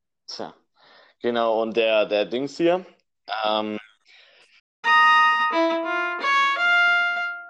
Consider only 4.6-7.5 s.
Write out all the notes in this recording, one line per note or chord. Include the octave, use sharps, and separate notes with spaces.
A#5 D#6
E4
F4
C#5
F5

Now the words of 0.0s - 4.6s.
Tja, genau, und der, der Dings hier, ähm,